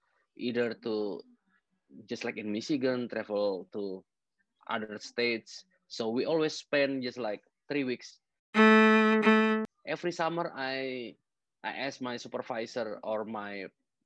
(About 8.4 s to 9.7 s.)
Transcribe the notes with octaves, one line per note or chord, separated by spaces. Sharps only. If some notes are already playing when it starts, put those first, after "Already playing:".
A3
A3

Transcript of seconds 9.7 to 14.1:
Every summer, I I ask my supervisor or my